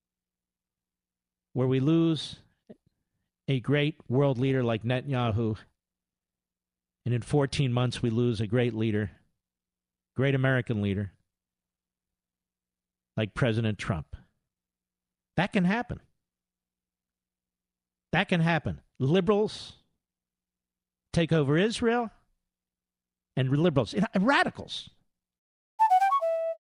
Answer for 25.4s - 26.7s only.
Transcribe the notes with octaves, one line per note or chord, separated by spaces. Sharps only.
A5
F#5
G5
C#6
E5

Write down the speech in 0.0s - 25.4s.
where we lose a great world leader like Netanyahu, and in 14 months we lose a great leader, great American leader like President Trump. That can happen. That can happen. Liberals take over Israel, and liberals, radicals